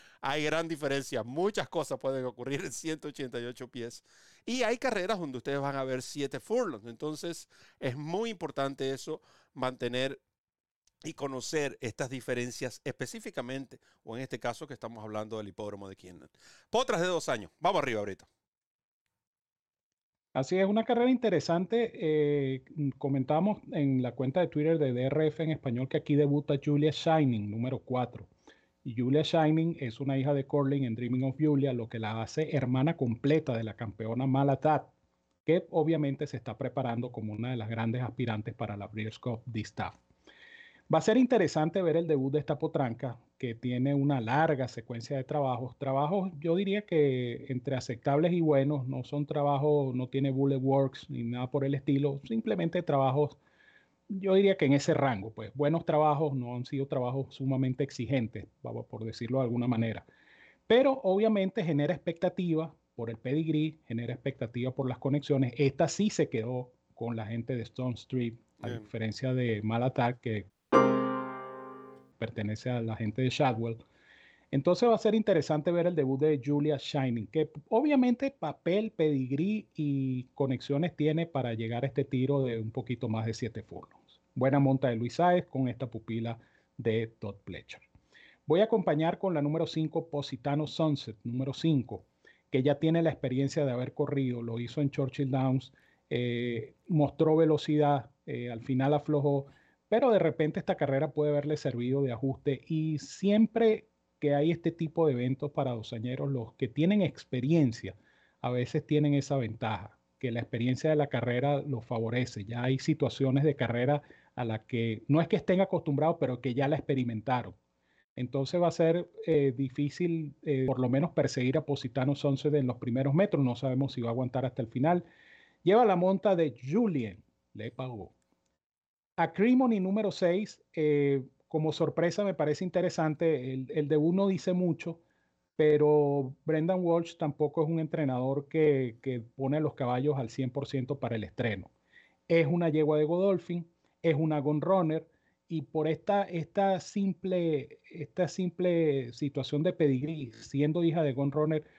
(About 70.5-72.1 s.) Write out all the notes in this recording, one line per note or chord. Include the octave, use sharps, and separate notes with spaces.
C3 G#3 C4 A#4 D6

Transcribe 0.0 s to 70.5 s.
hay gran diferencia. Muchas cosas pueden ocurrir en 188 pies. Y hay carreras donde ustedes van a ver 7 furlongs. Entonces, es muy importante eso, mantener y conocer estas diferencias específicamente, o en este caso que estamos hablando del hipódromo de Keenan. Potras de dos años. Vamos arriba ahorita. Así es, una carrera interesante. Eh, comentamos en la cuenta de Twitter de DRF en español que aquí debuta Julia Shining, número 4. Y Julia Shining es una hija de Corlin en Dreaming of Julia, lo que la hace hermana completa de la campeona Malatat, que obviamente se está preparando como una de las grandes aspirantes para la Breeders' Cup Distaff. Va a ser interesante ver el debut de esta potranca, que tiene una larga secuencia de trabajos. Trabajos, yo diría que entre aceptables y buenos, no son trabajos, no tiene bullet works ni nada por el estilo, simplemente trabajos, yo diría que en ese rango, pues buenos trabajos, no han sido trabajos sumamente exigentes, por decirlo de alguna manera. Pero obviamente genera expectativa por el pedigree, genera expectativa por las conexiones. Esta sí se quedó con la gente de Stone Street, a diferencia de Malatar, que